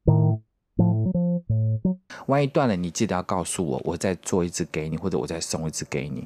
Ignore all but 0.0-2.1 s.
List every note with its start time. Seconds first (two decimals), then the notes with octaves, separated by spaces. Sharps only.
0.07 A2 D#3
0.79 A2 F3
1.06 F#3
1.14 F3
1.49 A2
1.85 F#3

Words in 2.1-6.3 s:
万一断了，你记得要告诉我，我再做一支给你，或者我再送一支给你。